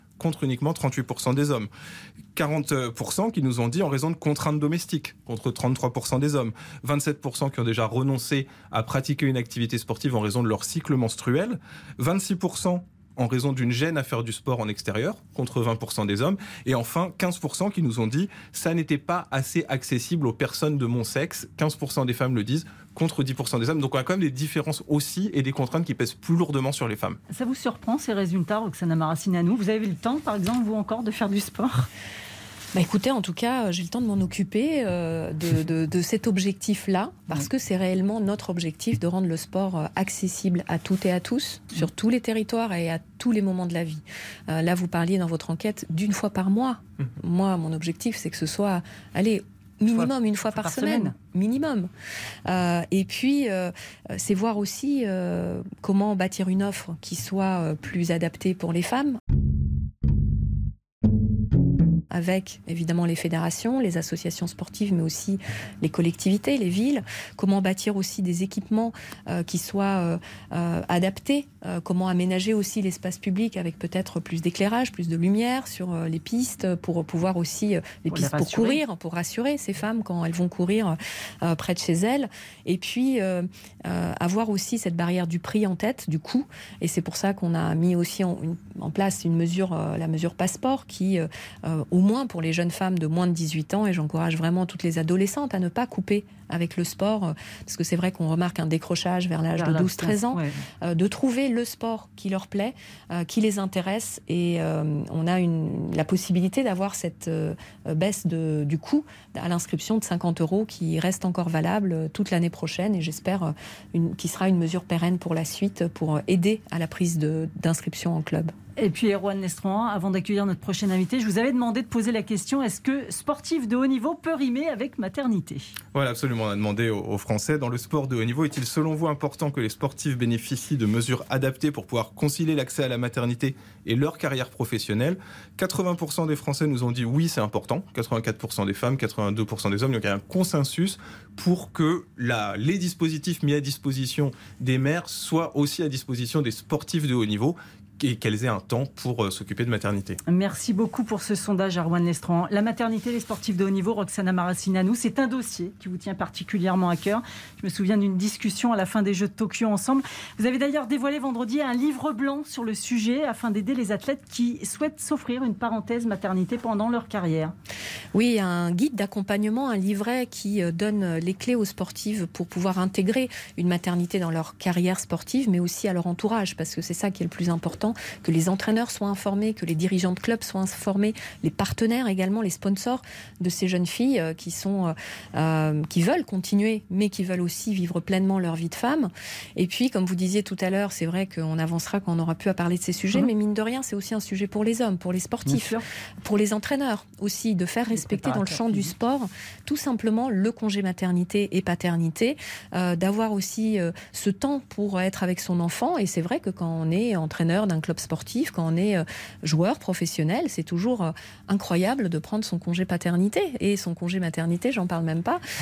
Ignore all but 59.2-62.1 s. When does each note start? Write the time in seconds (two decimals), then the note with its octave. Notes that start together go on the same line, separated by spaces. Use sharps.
59.29 F1 C#2
60.04 G1 C#2
61.04 E1 G#2 A3
61.51 D1 C3 F3 C#4
61.79 D2 E3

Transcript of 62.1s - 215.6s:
avec évidemment les fédérations, les associations sportives, mais aussi les collectivités, les villes. Comment bâtir aussi des équipements qui soient adaptés. comment aménager aussi l'espace public avec peut-être plus d'éclairage, plus de lumière sur les pistes pour pouvoir aussi les pistes pour courir, pour rassurer ces femmes quand elles vont courir près de chez elles. Et puis avoir aussi cette barrière du prix en tête, du coût. Et c'est pour ça qu'on a mis aussi en, place une mesure, euh, la mesure passeport, qui, euh, euh, au moins pour les jeunes femmes de moins de 18 ans, et j'encourage vraiment toutes les adolescentes à ne pas couper avec le sport, parce que c'est vrai qu'on remarque un décrochage vers l'âge de 12-13 ans, de trouver le sport qui leur plaît, qui les intéresse, et on a une, la possibilité d'avoir cette baisse de, du coût à l'inscription de 50 euros qui reste encore valable toute l'année prochaine, et j'espère une qui sera une mesure pérenne pour la suite pour aider à la prise d'inscription en club. Et puis, Erwan Nestran, avant d'accueillir notre prochain invité, je vous avais demandé de poser la question est-ce que sportif de haut niveau peut rimer avec maternité? Voilà, absolument. On a demandé aux, Français dans le sport de haut niveau est-il selon vous important que les sportifs bénéficient de mesures adaptées pour pouvoir concilier l'accès à la maternité et leur carrière professionnelle? 80% des Français nous ont dit oui, c'est important. 84% des femmes, 82% des hommes. Donc, il y a un consensus pour que les dispositifs mis à disposition des mères soient aussi à disposition des sportifs de haut niveau et qu'elles aient un temps pour euh, s'occuper de maternité. Merci beaucoup pour ce sondage, Arwan Lestran. La maternité des sportifs de haut niveau, Roxana Maracineanu, c'est un dossier qui vous tient particulièrement à cœur. Je me souviens d'une discussion à la fin des Jeux de Tokyo ensemble. Vous avez d'ailleurs dévoilé vendredi un livre blanc sur le sujet afin d'aider les athlètes qui souhaitent s'offrir une parenthèse maternité pendant leur carrière. Oui, un guide d'accompagnement, un livret qui euh, donne les clés aux sportives pour pouvoir intégrer une maternité dans leur carrière sportive, mais aussi à leur entourage, parce que c'est ça qui est le plus important, que les entraîneurs soient informés, que les dirigeants de clubs soient informés, les partenaires également, les sponsors de ces jeunes filles euh, qui sont, euh, qui veulent continuer, mais qui veulent aussi vivre pleinement leur vie de femme. Et puis, comme vous disiez tout à l'heure, c'est vrai qu'on avancera quand on aura pu à parler de ces sujets, mmh. mais mine de rien, c'est aussi un sujet pour les hommes, pour les sportifs, pour les entraîneurs aussi, de faire respecter dans le champ du sport tout simplement le congé maternité et paternité, euh, d'avoir aussi euh, ce temps pour être avec son enfant. Et c'est vrai que quand on est entraîneur d'un club sportif, quand on est euh, joueur professionnel, c'est toujours incroyable de prendre son congé paternité et son congé maternité, j'en parle même pas.